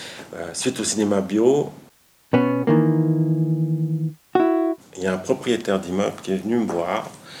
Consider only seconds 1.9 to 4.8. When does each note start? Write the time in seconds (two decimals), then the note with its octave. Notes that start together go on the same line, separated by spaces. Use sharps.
2.33 B2 B3 C#4
2.67 D#3 E3 A#3
4.35 E4 F#4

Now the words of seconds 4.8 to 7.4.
il y a un propriétaire d'immeuble qui est venu me voir